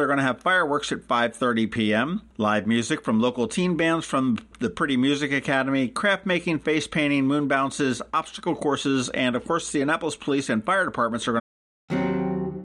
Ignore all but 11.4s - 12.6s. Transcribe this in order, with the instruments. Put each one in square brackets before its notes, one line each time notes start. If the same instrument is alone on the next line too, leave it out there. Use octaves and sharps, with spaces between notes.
[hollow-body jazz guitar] D#2 F#3 C4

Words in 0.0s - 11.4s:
They're going to have fireworks at 5:30 p.m. Live music from local teen bands from the Pretty Music Academy, craft making, face painting, moon bounces, obstacle courses, and of course, the Annapolis Police and Fire Departments are going